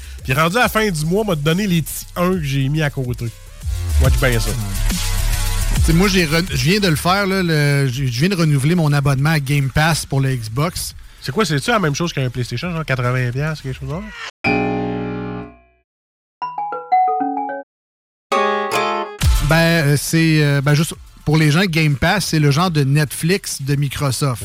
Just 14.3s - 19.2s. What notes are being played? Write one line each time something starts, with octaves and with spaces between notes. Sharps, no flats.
B1 D4 G#4 G5 D7 D#7
B5
G#5
B4
F#5
A4
C#4
G#5
C#5
G#3 G4 C#5 D#6
G#3 F4 G#4 A4